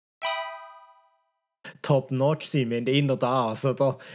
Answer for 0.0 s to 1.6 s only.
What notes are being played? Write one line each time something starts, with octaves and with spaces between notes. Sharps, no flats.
E5 G5 B5 D#6